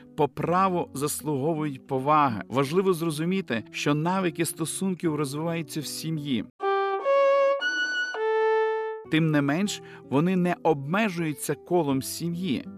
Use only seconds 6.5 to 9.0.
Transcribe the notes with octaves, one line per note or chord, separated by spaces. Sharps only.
G4
C#5
F#6
A4